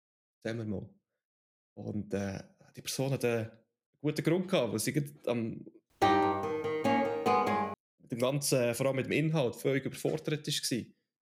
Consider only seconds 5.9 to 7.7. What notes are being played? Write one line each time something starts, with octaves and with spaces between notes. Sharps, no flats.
G2 D#4 G4
G2
D#3
D#3
D#3 A#3 C#4
D#3
D#3 G#3 B3
G2 G#3